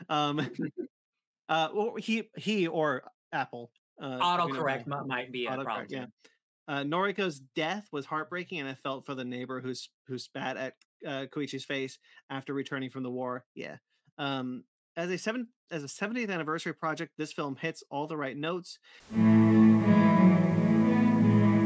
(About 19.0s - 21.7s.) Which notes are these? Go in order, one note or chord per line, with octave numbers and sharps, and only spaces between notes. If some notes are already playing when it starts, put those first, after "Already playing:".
A2 E3 A3
A3
G#2 E3 G#3
F#3
A2 E3 G#3
B3
A2 E3 G#3